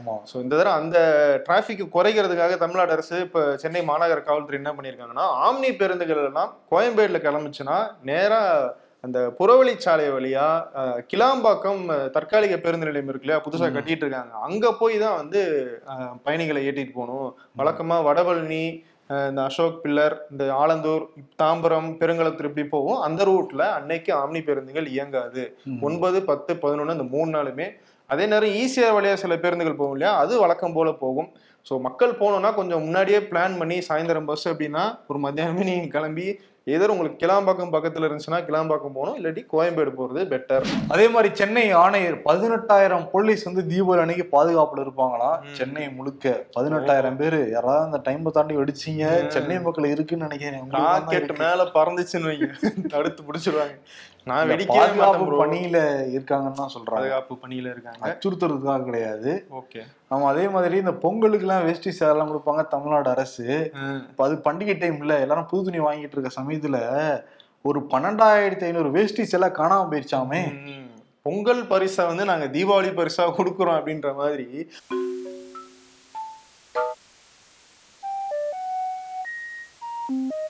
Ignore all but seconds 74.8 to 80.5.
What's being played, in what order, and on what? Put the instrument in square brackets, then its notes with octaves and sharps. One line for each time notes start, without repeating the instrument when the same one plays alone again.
[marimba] C4 F#4
C#5
E6
A5
B4 D#5 A5 D6 D#6 F6
[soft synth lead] G5
D5
F#5
A#6
A#5
C4
D#5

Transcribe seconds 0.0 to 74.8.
ஸோ இந்த தடவை அந்த டிராஃபிக் குறைக்கிறதுக்காக தமிழ்நாடு அரசு இப்போ சென்னை மாநகர காவல்துறை என்ன பண்ணியிருக்காங்கன்னா ஆம்னி பேருந்துகள் எல்லாம் கோயம்பேடுல கிளம்புச்சுன்னா நேரா அந்த புறவழிச்சாலை வழியா கிளாம்பாக்கம் தற்காலிக பேருந்து நிலையம் இருக்கு இல்லையா? புதுசா கட்டிட்டு இருக்காங்க அங்க போய் தான் வந்து பயணிகளை ஏற்றிட்டு போகணும். வழக்கமா வடபழனி இந்த அசோக் பில்லர் இந்த ஆலந்தூர் தாம்பரம் பெருங்களத்தூர் இப்படி போகும். அந்த ரூட்ல அன்னைக்கு ஆம்னி பேருந்துகள் இயங்காது. ஒன்பது பத்து பதினொன்று இந்த மூணு நாளுமே. அதே நேரம் ஈஸியாக வழியா சில பேருந்துகள் போகும் இல்லையா? அது வழக்கம் போல போகும். ஸோ மக்கள் போகணும்னா கொஞ்சம் முன்னாடியே பிளான் பண்ணி சாயந்தரம் பஸ் அப்படின்னா ஒரு மத்தியானமே நீங்க கிளம்பி எதர் உங்களுக்கு கிளாம்பாக்கம் பக்கத்துல இருந்துச்சுன்னா கிளாம்பாக்கம் போகணும் இல்லாட்டி கோயம்பேடு போறது பெட்டர் அதே மாதிரி சென்னை ஆணையர் பதினெட்டாயிரம் போலீஸ் வந்து தீபாவளி அன்னைக்கு பாதுகாப்புல இருப்பாங்களாம். சென்னை முழுக்க பதினெட்டாயிரம் பேரு. யாராவது அந்த டைம் தாண்டி வெடிச்சீங்க. சென்னை மக்கள் இருக்குன்னு நினைக்கிறேன். ராக்கெட். மேல பறந்துச்சுன்னு வைங்க. தடுத்து பிடிச்சிருவாங்க. நான் bro. பணியில இருக்காங்கன்னு தான் சொல்றாங்க. பாதுகாப்பு பணியில இருக்காங்க. அச்சுறுத்துறதுக்காக கிடையாது. ஓகே. ஆமா அதே மாதிரி இந்த பொங்கலுக்கு எல்லாம் வேஷ்டி சேரெல்லாம் கொடுப்பாங்க தமிழ்நாடு அரசு. இப்ப அது பண்டிகை டைம்ல எல்லாரும் புது துணி வாங்கிட்டு இருக்க சமயத்துல ஒரு பன்னெண்டாயிரத்தி ஐநூறு வேஷ்டி சிலை காணாம போயிருச்சாமே. பொங்கல் பரிசா வந்து நாங்க தீபாவளி பரிசா கொடுக்குறோம் அப்படின்ற மாதிரி